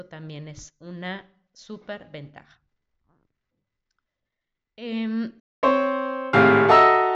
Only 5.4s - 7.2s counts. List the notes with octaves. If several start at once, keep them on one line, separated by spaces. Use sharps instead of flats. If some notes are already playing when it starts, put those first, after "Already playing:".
C4 C5 C#5
G#1 A2 C3 F5
F#4 A4 D#5 E5 A#5 E6